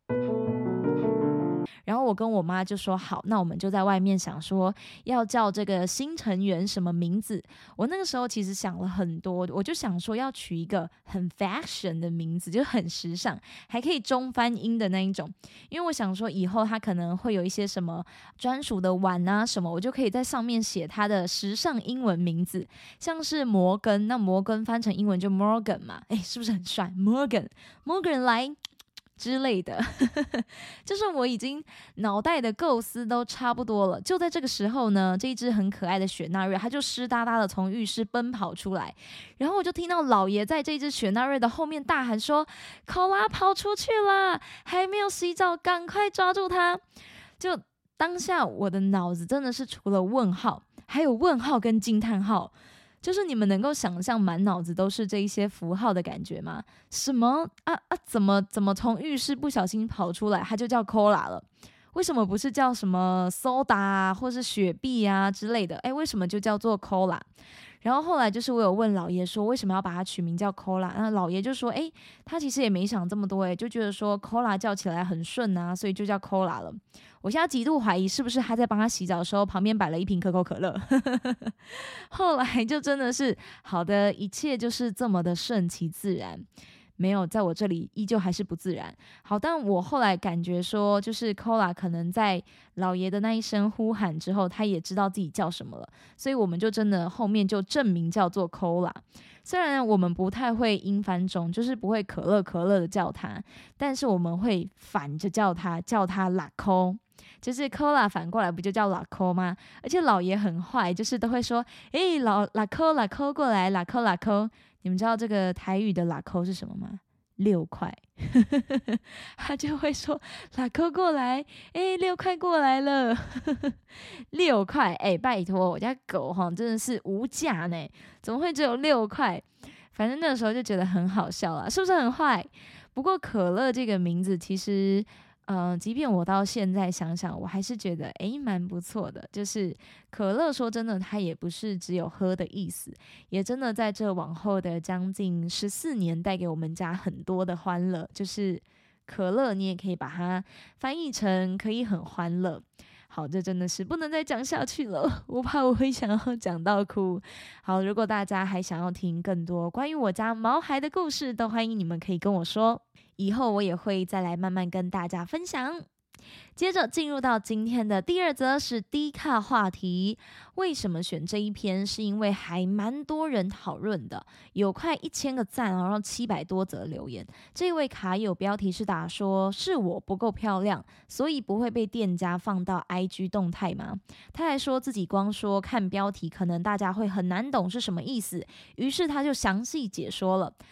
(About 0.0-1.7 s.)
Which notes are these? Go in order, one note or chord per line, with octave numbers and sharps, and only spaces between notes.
B2 B4
A3
B2
F#3
D3 A#4
A3
D3
F3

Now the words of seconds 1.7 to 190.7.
然后我跟我妈就说：“好，那我们就在外面想说要叫这个新成员什么名字。” 我那个时候其实想了很多，我就想说要取一个很 fashion。的名字就很时尚，还可以中翻英的那一种。因为我想说，以后他可能会有一些什么专属的碗啊什么，我就可以在上面写他的时尚英文名字，像是摩根，那摩根翻成英文就 Morgan 嘛，哎，是不是很帅？Morgan，Morgan 来。之类的，就是我已经脑袋的构思都差不多了。就在这个时候呢，这一只很可爱的雪纳瑞，它就湿哒哒的从浴室奔跑出来，然后我就听到老爷在这只雪纳瑞的后面大喊说：“考拉跑出去啦，还没有洗澡，赶快抓住它！”就当下我的脑子真的是除了问号，还有问号跟惊叹号。就是你们能够想象满脑子都是这一些符号的感觉吗？什么啊啊？怎么怎么从浴室不小心跑出来，它就叫 Cola 了？为什么不是叫什么 Soda 啊，或是雪碧啊之类的？哎，为什么就叫做 Cola？然后后来就是我有问老爷说为什么要把它取名叫 Cola，那老爷就说，诶，他其实也没想这么多，诶，就觉得说 Cola 叫起来很顺啊，所以就叫 Cola 了。我现在极度怀疑是不是他在帮他洗澡的时候旁边摆了一瓶可口可乐。后来就真的是好的，一切就是这么的顺其自然。没有，在我这里依旧还是不自然。好，但我后来感觉说，就是 Cola 可能在 老爷的那一声呼喊之后，他也知道自己叫什么了，所以我们就真的后面就证明叫做 Cola。虽然我们不太会英翻中，就是不会可乐可乐的叫他，但是我们会反着叫他，叫他 La Co，就是 Cola 反过来不就叫 La Co 吗？而且老爷很坏，就是都会说，诶，老 La Co La Co 过来，La Co La Co。你们知道这个台语的拉扣是什么吗？六块，他就会说拉扣过来，哎，六块过来了，六块，哎，拜托，我家狗哈真的是无价呢，怎么会只有六块？反正那时候就觉得很好笑了，是不是很坏？不过可乐这个名字其实。嗯，即便我到现在想想，我还是觉得诶蛮不错的。就是可乐，说真的，它也不是只有喝的意思，也真的在这往后的将近十四年，带给我们家很多的欢乐。就是可乐，你也可以把它翻译成可以很欢乐。好，这真的是不能再讲下去了，我怕我会想要讲到哭。好，如果大家还想要听更多关于我家毛孩的故事，都欢迎你们可以跟我说。以后我也会再来慢慢跟大家分享。接着进入到今天的第二则，是低卡话题。为什么选这一篇？是因为还蛮多人讨论的，有快一千个赞，然后七百多则留言。这位卡友标题是打说：“是我不够漂亮，所以不会被店家放到 IG 动态吗？” 他还说自己光说看标题，可能大家会很难懂是什么意思，于是他就详细解说了。